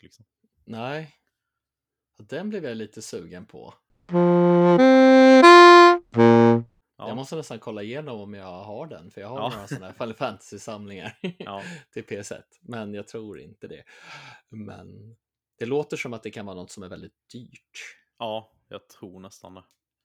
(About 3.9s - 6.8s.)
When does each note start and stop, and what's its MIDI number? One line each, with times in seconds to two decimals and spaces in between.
4.12 4.76 53
4.78 5.40 60
5.43 5.90 65
6.16 6.55 46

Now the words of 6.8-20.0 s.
Ja. Jag måste nästan kolla igenom om jag har den, för jag har Ja. några sådana här Final Fantasy-samlingar Ja. till PS1, men jag tror inte det. Men det låter som att det kan vara något som är väldigt dyrt. ja, jag tror nästan det.